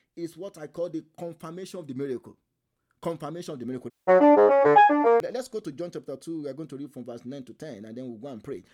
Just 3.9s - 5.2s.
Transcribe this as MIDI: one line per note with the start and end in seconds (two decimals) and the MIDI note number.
4.07 4.16 54
4.20 4.36 62
4.37 4.47 44
4.49 4.60 61
4.65 4.72 50
4.76 4.85 80
4.90 5.01 62
5.04 5.17 58